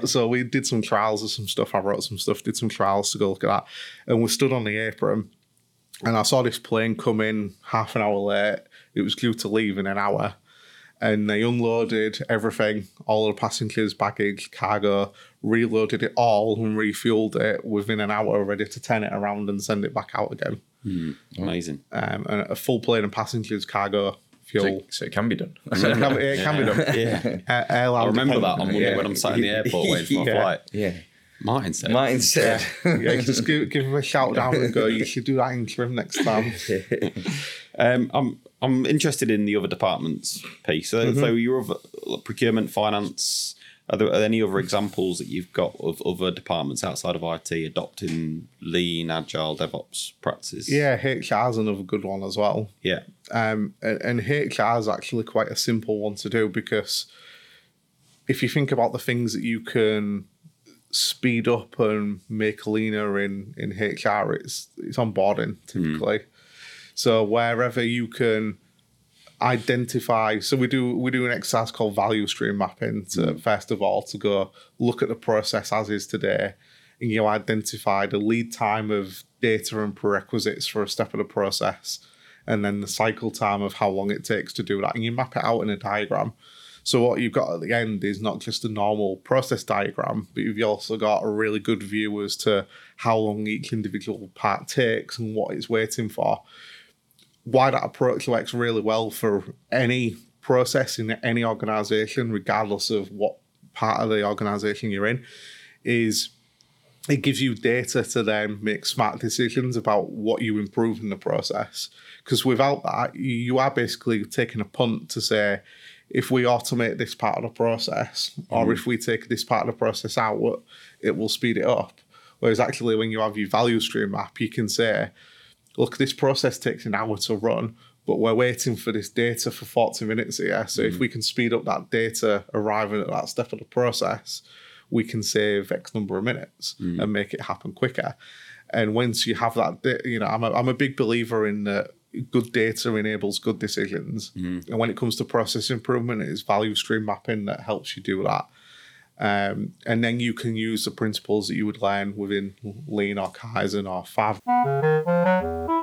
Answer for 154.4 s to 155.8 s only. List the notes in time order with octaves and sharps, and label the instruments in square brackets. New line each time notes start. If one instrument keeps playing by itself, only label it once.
[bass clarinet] B3
C#3
D#3
F3
F#3
E2
E4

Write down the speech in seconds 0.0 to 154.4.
so we did some trials of some stuff. I wrote some stuff, did some trials to go look at that, and we stood on the apron, and I saw this plane come in half an hour late. It was due to leave in an hour. And they unloaded everything, all the passengers, baggage, cargo, reloaded it all and refueled it within an hour, ready to turn it around and send it back out again Amazing. um, and a full plane of passengers, cargo, fuel. So, so it can be done. it, can, it can be done. Yeah. Uh, I remember that on dependent. Monday Yeah. when I'm sat in the airport waiting for my Yeah. flight. yeah. Martyn said. Martyn said. yeah, just give, give him a shout down and go, you should do that in trim next time. Um, I'm I'm interested in the other departments piece. So, Mm-hmm. so your other procurement, finance. Are there, are there any other examples that you've got of other departments outside of IT adopting lean, agile, DevOps practices? Yeah, HR is another good one as well. yeah, Um, and, and HR is actually quite a simple one to do because if you think about the things that you can speed up and make leaner in, in HR, it's it's onboarding typically. Hmm. So wherever you can identify, so we do we do an exercise called value stream mapping to hmm. first of all to go look at the process as is today, and you identify the lead time of data and prerequisites for a step of the process, and then the cycle time of how long it takes to do that, and you map it out in a diagram. So what you've got at the end is not just a normal process diagram, but you've also got a really good view as to how long each individual part takes and what it's waiting for. Why that approach works really well for any process in any organization, regardless of what part of the organization you're in, is it gives you data to then make smart decisions about what you improve in the process. Because without that, you are basically taking a punt to say, if we automate this part of the process, or mm-hmm. if we take this part of the process out, it will speed it up. Whereas actually, when you have your value stream map, you can say, look, this process takes an hour to run, but we're waiting for this data for 40 minutes here. So if mm-hmm. we can speed up that data arriving at that step of the process, we can save X number of minutes mm. and make it happen quicker. And once you have that, you know, I'm a, I'm a big believer in that good data enables good decisions. And when it comes to process improvement, it's value stream mapping that helps you do that. Um, and then you can use the principles that you would learn within Lean or Kaizen or Five